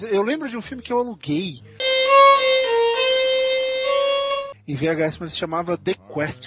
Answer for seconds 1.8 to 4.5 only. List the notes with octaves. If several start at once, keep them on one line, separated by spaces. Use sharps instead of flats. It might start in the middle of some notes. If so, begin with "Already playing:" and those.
Already playing: C5
C#5
C5
A#4
C5
C#5